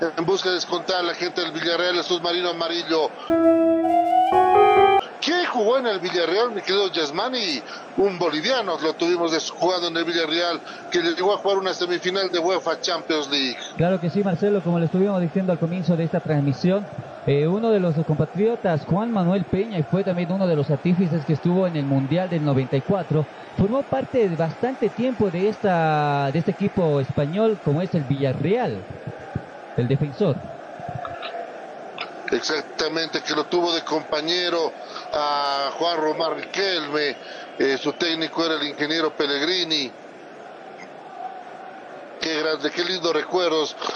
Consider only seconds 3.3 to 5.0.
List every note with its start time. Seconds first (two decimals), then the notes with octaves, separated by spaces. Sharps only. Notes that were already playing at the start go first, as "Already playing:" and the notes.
Already playing: E4
3.43 E5
3.83 F#5
3.88 F5
4.05 F5
4.11 F#5
4.27 G5
4.32 F#4 G#5
4.54 G#4 G5
4.77 G4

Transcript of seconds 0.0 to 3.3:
en busca de descontar la gente del Villarreal, el submarino amarillo.